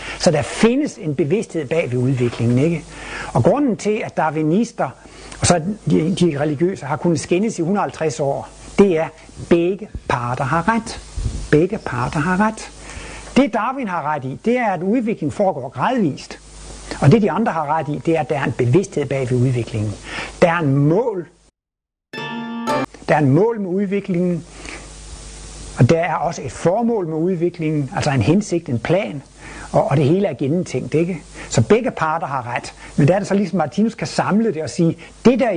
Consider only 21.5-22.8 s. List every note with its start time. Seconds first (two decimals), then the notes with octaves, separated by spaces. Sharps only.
22.13 A#3 A5
22.67 C3 C#4 A4 D5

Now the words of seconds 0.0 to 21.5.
så der findes en bevidsthed bag ved udviklingen. Ikke? Og grunden til, at darwinister og så de, de religiøse har kunnet skændes i 150 år, det er, at begge parter har ret. Begge parter har ret. Det Darwin har ret i, det er, at udviklingen foregår gradvist. Og det de andre har ret i, det er, at der er en bevidsthed bag ved udviklingen. Der er en mål.